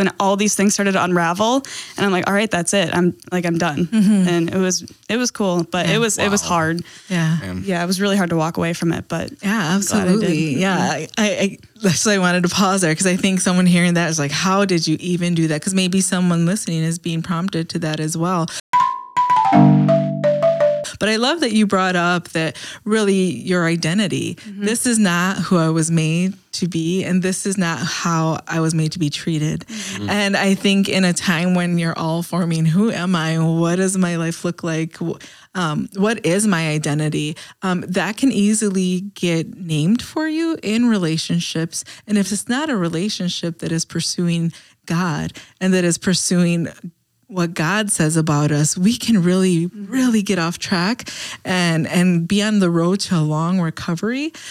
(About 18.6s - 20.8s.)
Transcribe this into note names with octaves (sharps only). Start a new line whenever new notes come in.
B5
C6
B5
B5
A5
G5
D3 G3 B3 D4 F5
E5
D5
E5
D5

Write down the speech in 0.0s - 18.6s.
And all these things started to unravel. And I'm like, all right, that's it. I'm like, I'm done. Mm-hmm. And it was, it was cool, but it was, it was hard. Yeah. Man. Yeah, it was really hard to walk away from it, but Yeah, glad I did. absolutely. Yeah, mm-hmm. I, I, I that's why I wanted to pause there because I think someone hearing that is like, how did you even do that? Because maybe someone listening is being prompted to that as well.